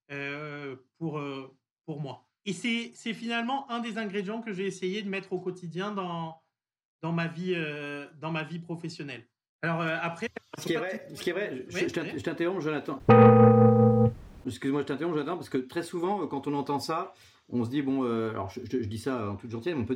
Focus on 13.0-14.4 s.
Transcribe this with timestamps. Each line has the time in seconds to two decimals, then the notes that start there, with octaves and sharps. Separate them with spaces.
13.09 A#2 A3 A#4 B4 G5 D#6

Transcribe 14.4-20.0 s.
Excuse-moi, je t'interromps, Jonathan, parce que très souvent, quand on entend ça, on se dit bon, euh, alors je, je, dis ça en toute gentillesse, on peut